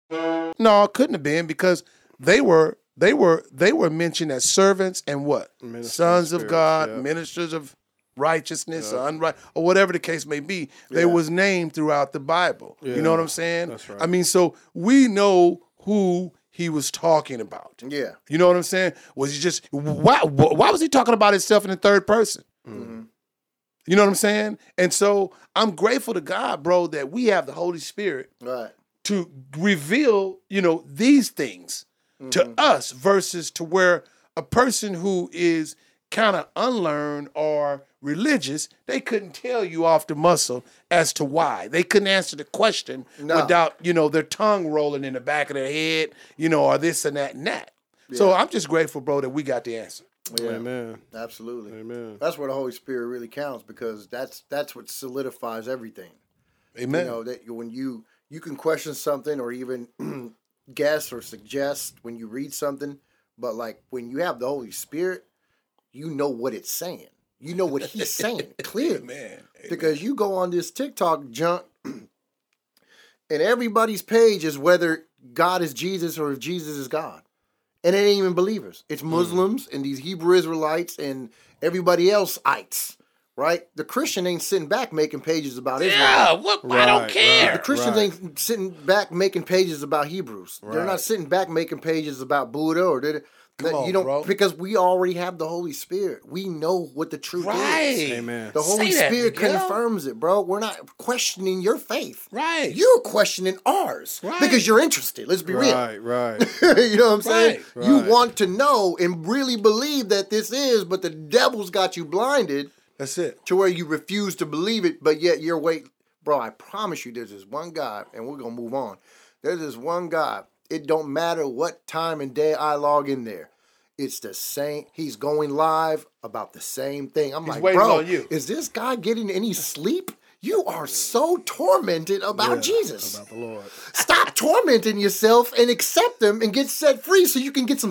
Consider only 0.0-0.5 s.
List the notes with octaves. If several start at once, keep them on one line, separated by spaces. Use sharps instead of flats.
E3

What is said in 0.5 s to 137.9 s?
No, it couldn't have been because they were they were they were mentioned as servants and what? Ministers Sons of God, yeah. ministers of righteousness or unright or whatever the case may be. They was named throughout the Bible. You know what I'm saying? That's right. I mean, so we know who he was talking about. Yeah. You know what I'm saying? Was he just why? Why was he talking about himself in the third person? Mm-hmm. You know what I'm saying? And so I'm grateful to God, bro, that we have the Holy Spirit Right. to reveal, you know, these things to mm-hmm. us versus to where a person who is kind of unlearned or religious, they couldn't tell you off the muscle as to why. They couldn't answer the question No. without, you know, their tongue rolling in the back of their head, you know, or this and that and that. So I'm just grateful, bro, that we got the answer. Yeah. Amen. Absolutely. Amen. That's where the Holy Spirit really counts because that's that's what solidifies everything. Amen. You know that you- when you you can question something or even guess or suggest when you read something, but like when you have the Holy Spirit, you know what it's saying. You know what he's saying clearly. Man. Because you go on this TikTok junk, and everybody's page is whether God is Jesus or if Jesus is God. And it ain't even believers. It's hmm. Muslims and these Hebrew Israelites and everybody else ites, right? The Christian ain't sitting back making pages about Israel. Yeah, what I don't Right, care. The Christians Right. ain't sitting back making pages about Hebrews. They're not sitting back making pages about Buddha or they Come on, you don't bro. because we already have the Holy Spirit. We know what the truth Right. is. Amen. The Holy Say that, Spirit Miguel. confirms it, bro. We're not questioning your faith. Right. You're questioning ours Right. because you're interested. Let's be Right, right. real. you know what I'm saying? Right. You Right. want to know and really believe that this is, but the devil's got you blinded That's it. to where you refuse to believe it, but yet you're wait, bro. I promise you, there's this one God, and we're gonna move on. There's this one God. It don't matter what time and day I log in there. It's the same. He's going live about the same thing. I'm like, bro, on you. is this guy getting any sleep? You are so tormented about Jesus. About the Lord. Stop tormenting yourself and accept them and get set free so you can get some